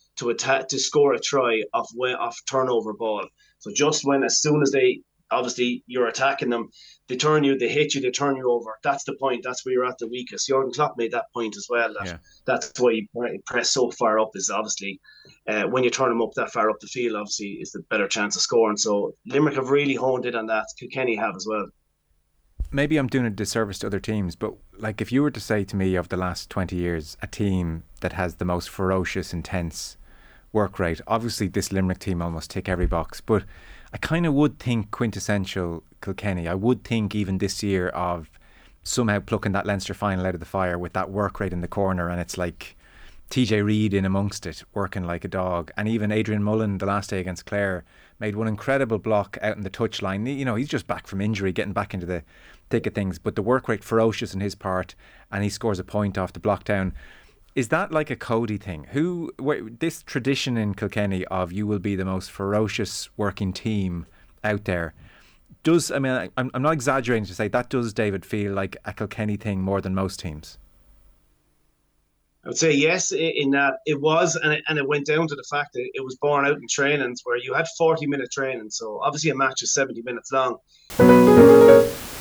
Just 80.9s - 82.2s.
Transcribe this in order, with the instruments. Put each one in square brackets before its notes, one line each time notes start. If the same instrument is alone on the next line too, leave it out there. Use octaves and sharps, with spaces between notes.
[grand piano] B2 F#3 B3 B4
B4
G#4
A#2 A#3 C#4 A#4
G#4
A#4
C#5